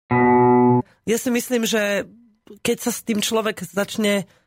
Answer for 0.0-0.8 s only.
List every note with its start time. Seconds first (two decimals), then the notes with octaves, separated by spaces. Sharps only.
0.11 B2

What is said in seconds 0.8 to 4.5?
ja si myslím, že keď sa s tým človek začne